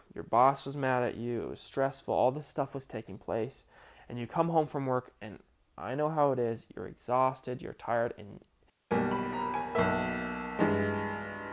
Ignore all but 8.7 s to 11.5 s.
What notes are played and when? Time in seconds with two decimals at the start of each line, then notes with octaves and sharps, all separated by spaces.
8.91 B1 B2 G3 A#3 G#5
9.11 B5
9.33 A#5
9.54 G#5
9.75 B1 B2 A#3 E5
10.59 G2 E3 G#3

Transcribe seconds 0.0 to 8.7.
your boss was mad at you, it was stressful, all this stuff was taking place, and you come home from work and I know how it is, you're exhausted, you're tired and